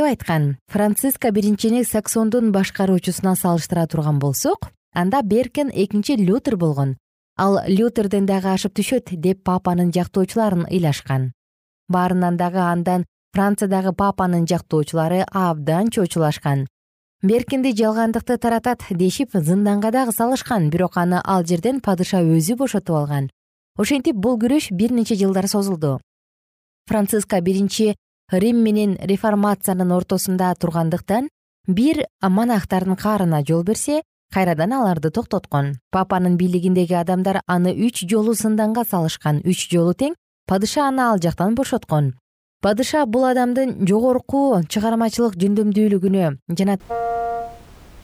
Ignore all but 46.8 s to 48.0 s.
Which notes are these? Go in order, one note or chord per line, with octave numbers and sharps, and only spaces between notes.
A#3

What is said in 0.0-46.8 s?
айткан. Франциско биринчини саксондун башкаруучусуна салыштыра турган болсок анда беркен экинчи лютер болгон. Ал лютерден дагы ашып түшөт деп папанын жактоочуларын ыйлашкан. Баарынан дагы андан франциядагы папанын жактоочулары абдан чочулашкан беркинди жалгандыкты таратат дешип зынданга дагы салышкан бирок аны ал жерден падыша өзү бошотуп алган. Ошентип бул күрөш бир нече жылдар созулду. Франциско биринчи рим менен реформациянын ортосунда тургандыктан бир монахтардын каарына жол берсе кайрадан аларды токтоткон. Папанын бийлигиндеги адамдар аны үч жолу зынданга салышкан үч жолу тең падыша аны ал жактан бошоткон падыша бул адамдын жогорку чыгармачылык жөндөмдүүлүгүнө жана